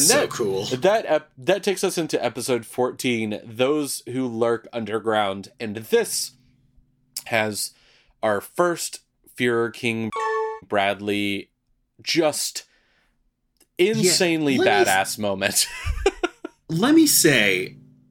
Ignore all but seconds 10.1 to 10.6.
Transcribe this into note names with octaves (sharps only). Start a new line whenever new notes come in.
A4 A5 C#6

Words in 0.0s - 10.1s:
so that, cool. that ep- that takes us into episode 14 those who lurk underground and this has our first Führer King